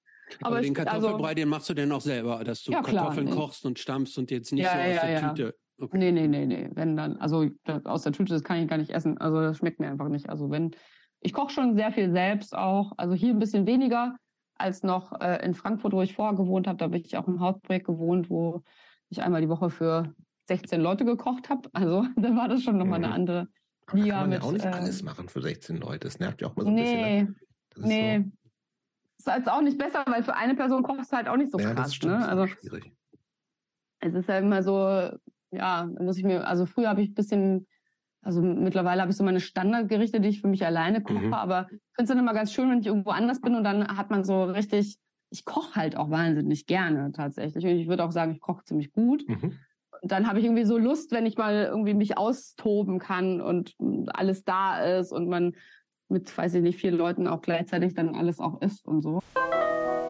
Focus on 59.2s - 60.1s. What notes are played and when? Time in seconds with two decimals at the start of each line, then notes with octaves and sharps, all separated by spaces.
59.36 E3 C5
59.52 B3 F#4 E5
59.61 D#5
59.70 E3
59.85 B3 F#4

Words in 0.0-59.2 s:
Aber, Aber den ich- also- Kartoffelbrei, den machst du denn auch selber, dass du Ja, klar. Kartoffeln kochst und stampfst und jetzt nicht Ja, so aus ja, der ja. Tüte. Okay. Nee, nee, nee, nee. Wenn dann, also aus der Tüte, das kann ich gar nicht essen. Also das schmeckt mir einfach nicht. Also wenn, ich koche schon sehr viel selbst auch. Also hier ein bisschen weniger als noch äh, in Frankfurt, wo ich vorher gewohnt habe. Da habe ich auch im Hausprojekt gewohnt, wo ich einmal die Woche für 16 Leute gekocht habe. Also da war das schon nochmal Mhm. eine andere Liga kann man mit. ja auch nicht äh, alles machen für 16 Leute. Das nervt ja auch mal so ein bisschen. nee, Ne? Das ist nee. Ist jetzt auch nicht besser, weil für eine Person kochst du halt auch nicht so So, ja, das krass. stimmt. ne? das ist Also schwierig. es ist ja immer so, ja, da muss ich mir, also früher habe ich ein bisschen, also mittlerweile habe ich so meine Standardgerichte, die ich für mich alleine koche, Mhm. aber ich finde es dann immer ganz schön, wenn ich irgendwo anders bin und dann hat man so richtig, ich koche halt auch wahnsinnig gerne tatsächlich. Und ich würde auch sagen, ich koche ziemlich gut. Mhm. Und dann habe ich irgendwie so Lust, wenn ich mal irgendwie mich austoben kann und alles da ist und man mit, weiß ich nicht, vielen Leuten auch gleichzeitig dann alles auch isst und so.